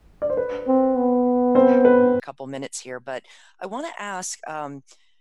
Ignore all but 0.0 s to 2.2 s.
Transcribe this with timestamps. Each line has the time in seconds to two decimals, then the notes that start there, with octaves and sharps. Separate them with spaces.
0.22 D5
0.30 C5
0.37 B4
0.67 C4
0.96 B3
1.55 C4 C5
1.85 B4